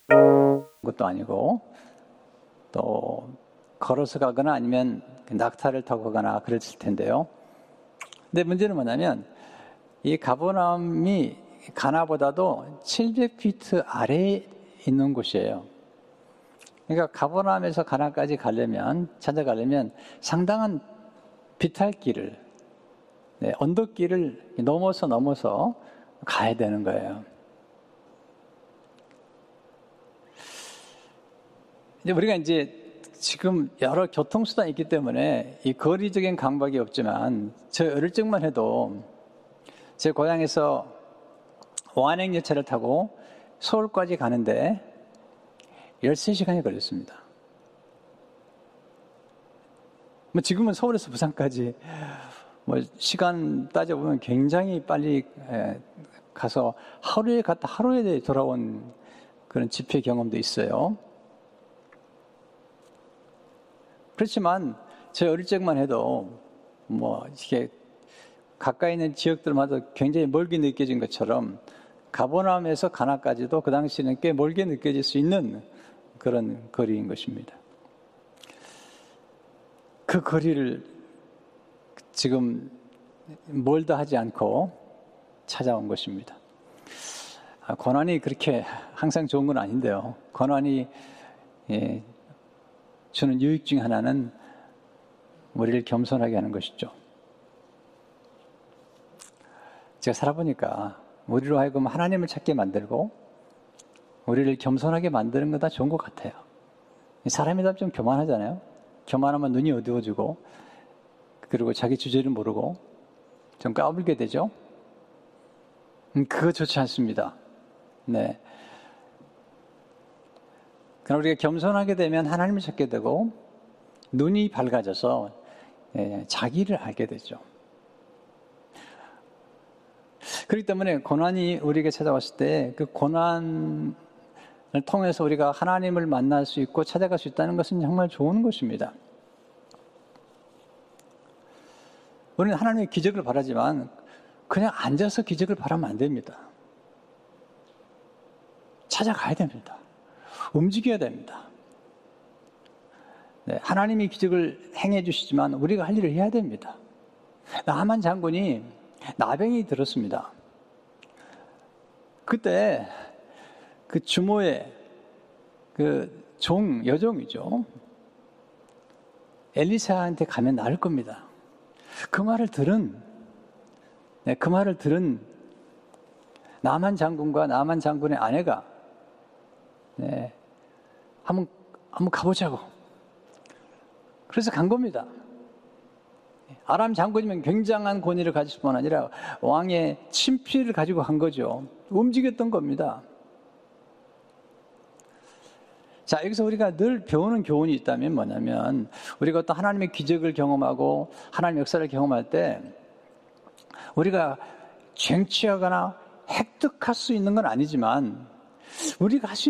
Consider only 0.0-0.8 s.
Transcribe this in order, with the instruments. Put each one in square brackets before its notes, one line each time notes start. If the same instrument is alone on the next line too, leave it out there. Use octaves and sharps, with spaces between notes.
[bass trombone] C#3 [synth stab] A#4 D#5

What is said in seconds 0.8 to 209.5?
것도 아니고, 또 걸어서 가거나 아니면 낙타를 타고 가거나 그랬을 텐데요. 근데 문제는 뭐냐면, 이 가보남이 가나보다도 700피트 아래에 있는 곳이에요. 그러니까 가버나움에서 가나까지 가려면 찾아가려면 상당한 비탈길을 네, 언덕길을 넘어서 넘어서 가야 되는 거예요. 이제 우리가 이제 지금 여러 교통수단이 있기 때문에 이 거리적인 강박이 없지만 저 어릴 적만 해도 제 고향에서 완행 열차를 타고 서울까지 가는데 13시간이 걸렸습니다. 뭐 지금은 서울에서 부산까지 뭐 시간 따져보면 굉장히 빨리 가서 하루에 갔다 하루에 돌아온 그런 집회 경험도 있어요. 그렇지만 제 어릴 적만 해도 뭐 이렇게 가까이 있는 지역들마다 굉장히 멀게 느껴진 것처럼 가보남에서 가나까지도 그 당시에는 꽤 멀게 느껴질 수 있는 그런 거리인 것입니다. 그 거리를 지금 멀다 하지 않고 찾아온 것입니다. 아, 고난이 그렇게 항상 좋은 건 아닌데요. 고난이 예, 주는 유익 중 하나는 우리를 겸손하게 하는 것이죠. 제가 살아보니까 우리로 하여금 하나님을 찾게 만들고 우리를 겸손하게 만드는 거다 좋은 것 같아요. 사람이다 좀 교만하잖아요. 교만하면 눈이 어두워지고 그리고 자기 주제를 모르고 좀 까불게 되죠. 음, 그거 좋지 않습니다. 네. 그러나 우리가 겸손하게 되면 하나님을 찾게 되고 눈이 밝아져서 예, 자기를 알게 되죠. 그렇기 때문에 고난이 우리에게 찾아왔을 때그 고난을 통해서 우리가 하나님을 만날 수 있고 찾아갈 수 있다는 것은 정말 좋은 것입니다. 우리는 하나님의 기적을 바라지만 그냥 앉아서 기적을 바라면 안 됩니다. 찾아가야 됩니다. 움직여야 됩니다. 네, 하나님이 기적을 행해 주시지만 우리가 할 일을 해야 됩니다. 나만 장군이 나병이 들었습니다. 그때 그 주모의 그 종, 여종이죠. 엘리사한테 가면 나을 겁니다. 그 말을 들은, 네, 그 말을 들은 나만 장군과 나만 장군의 아내가, 네, 한번, 한번 가보자고. 그래서 간 겁니다. 아람 장군이면 굉장한 권위를 가질 뿐 아니라 왕의 친필을 가지고 간 거죠. 움직였던 겁니다. 자, 여기서 우리가 늘 배우는 교훈이 있다면 뭐냐면, 우리가 어떤 하나님의 기적을 경험하고, 하나님 역사를 경험할 때, 우리가 쟁취하거나 획득할 수 있는 건 아니지만, 우리가 할수